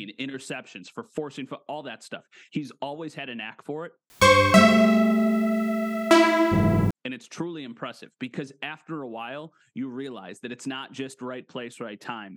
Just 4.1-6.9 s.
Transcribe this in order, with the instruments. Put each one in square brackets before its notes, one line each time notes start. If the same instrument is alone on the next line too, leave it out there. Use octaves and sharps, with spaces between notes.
[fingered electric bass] G2 [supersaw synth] C5 C#6
[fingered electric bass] G3 A3 [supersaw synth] E5
[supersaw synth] E4
[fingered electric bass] F#1 G#2 E3